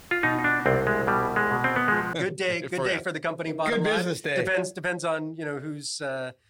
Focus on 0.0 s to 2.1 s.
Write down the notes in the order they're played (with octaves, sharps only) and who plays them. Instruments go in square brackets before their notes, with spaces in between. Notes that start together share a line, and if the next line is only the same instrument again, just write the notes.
[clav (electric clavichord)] F4
B2 D#4
D4
C2 C4
G#3
B2 G3
G#3
B2
C4
B3
F3 G#3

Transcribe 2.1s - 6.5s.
Yeah. Good day, good For- day for the company. Bottom Good line. business day. Depends depends on you know who's uh,